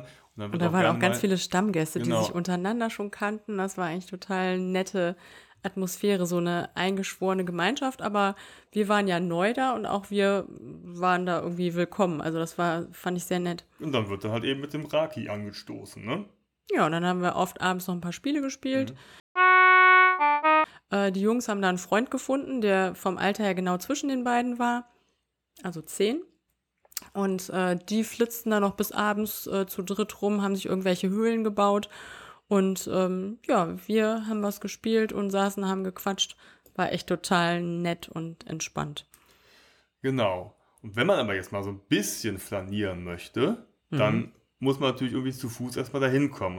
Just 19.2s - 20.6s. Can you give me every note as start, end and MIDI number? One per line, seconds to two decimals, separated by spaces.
19.37 20.15 66
20.20 20.36 62
20.44 20.62 63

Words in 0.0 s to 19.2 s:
Und, dann Und da waren auch ganz mal- viele Stammgäste, Genau. die sich untereinander schon kannten. Das war eigentlich total nette Atmosphäre, so eine eingeschworene Gemeinschaft. Aber wir waren ja neu da und auch wir waren da irgendwie willkommen. Also das war, fand ich sehr nett. Und dann wird dann halt eben mit dem Raki angestoßen, ne? Ja, und dann haben wir oft abends noch ein paar Spiele gespielt.